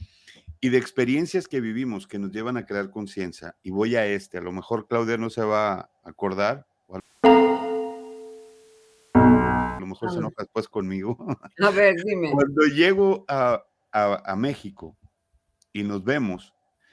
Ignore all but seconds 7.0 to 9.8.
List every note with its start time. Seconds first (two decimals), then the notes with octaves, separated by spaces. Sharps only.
7.24 C4 A4 F5 A#5
9.15 B1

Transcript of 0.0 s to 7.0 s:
y de experiencias que vivimos que nos llevan a crear conciencia. Y voy a este, a lo mejor Claudia no se va a acordar, o a